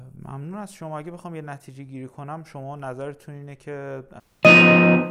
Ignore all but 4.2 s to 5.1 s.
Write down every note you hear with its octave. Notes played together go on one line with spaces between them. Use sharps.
F3 B3 D#4 D#5 D#7